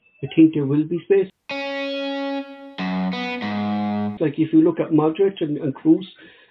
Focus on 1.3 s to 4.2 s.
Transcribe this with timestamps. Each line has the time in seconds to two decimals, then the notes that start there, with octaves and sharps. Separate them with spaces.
1.51 C#4
2.79 F#2
3.13 B3
3.42 G#2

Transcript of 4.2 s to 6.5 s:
Like if you look at Modric and, and Kroos,